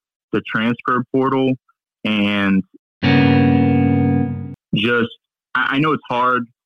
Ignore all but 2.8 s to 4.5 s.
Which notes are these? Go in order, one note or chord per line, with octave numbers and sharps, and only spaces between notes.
G2 C#3 A#3 B3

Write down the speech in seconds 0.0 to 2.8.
the transfer portal and